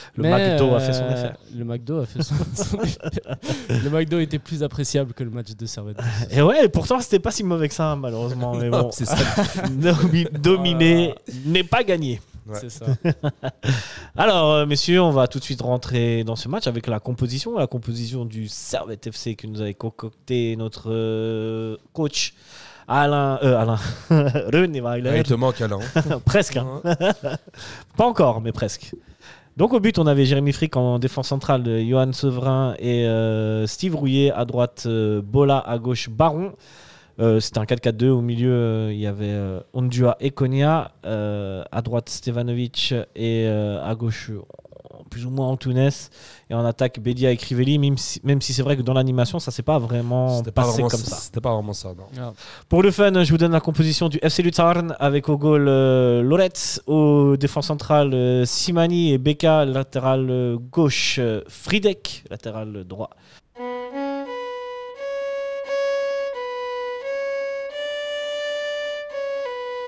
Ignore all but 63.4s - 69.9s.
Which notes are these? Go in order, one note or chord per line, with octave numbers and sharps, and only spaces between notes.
B3
C#4
B4
C#5
C#5
B4
C#5
D5
C#5
B4